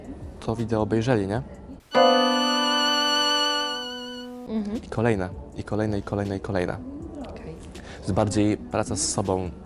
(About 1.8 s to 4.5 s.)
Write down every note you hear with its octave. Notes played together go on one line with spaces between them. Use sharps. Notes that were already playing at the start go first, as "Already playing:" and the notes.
B3 D4 C5 D5 F5 F#6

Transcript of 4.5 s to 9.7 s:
I kolejne, i kolejne, i kolejne, i kolejne. Okej. To jest bardziej praca z sobą